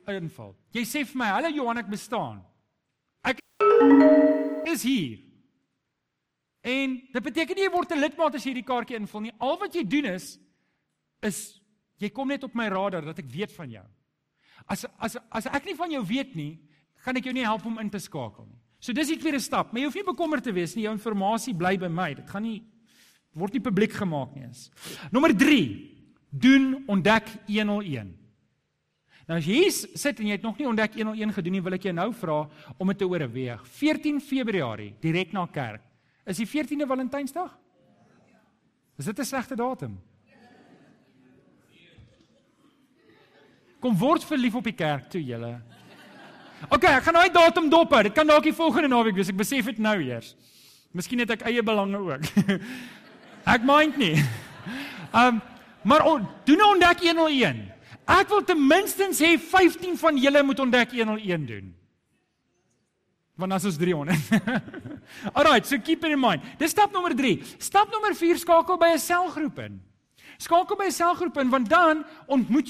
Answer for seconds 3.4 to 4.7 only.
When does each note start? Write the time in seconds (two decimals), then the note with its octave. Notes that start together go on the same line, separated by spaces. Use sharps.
3.61 G#4
3.70 A#4
3.80 C#4
3.90 D4
4.00 D#5